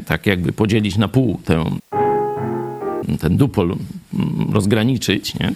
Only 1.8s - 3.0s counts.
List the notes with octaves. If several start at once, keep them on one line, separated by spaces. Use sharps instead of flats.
F2 C3 D#3 G3 B3 G#4
C2 C3 F3 A3
F3 A#3 D#4 G4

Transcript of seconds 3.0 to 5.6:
ten dupol, rozgraniczyć, nie?